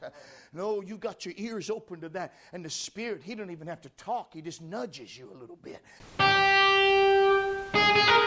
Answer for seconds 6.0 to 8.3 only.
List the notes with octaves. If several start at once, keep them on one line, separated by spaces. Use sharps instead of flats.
G4
G#4
G#4
A#4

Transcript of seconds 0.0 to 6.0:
Uh, no, you got your ears open to that. And the Spirit, He don't even have to talk. He just nudges you a little bit.